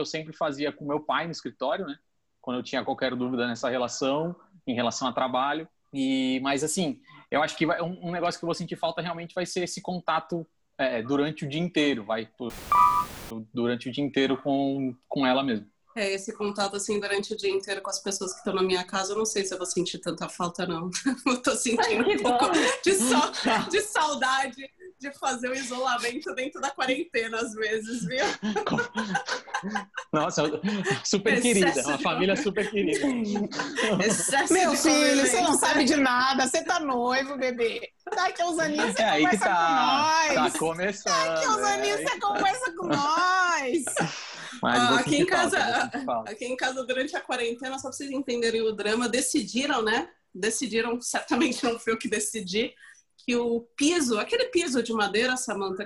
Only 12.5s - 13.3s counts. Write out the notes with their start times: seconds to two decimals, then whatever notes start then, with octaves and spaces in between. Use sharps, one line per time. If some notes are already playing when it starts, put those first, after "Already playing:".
12.72 D6
12.75 B5
12.78 D#6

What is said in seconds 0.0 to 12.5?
eu sempre fazia com meu pai no escritório, né? Quando eu tinha qualquer dúvida nessa relação, em relação a trabalho. E, mas assim, eu acho que vai, um, um negócio que eu vou sentir falta realmente vai ser esse contato é, durante o dia inteiro, vai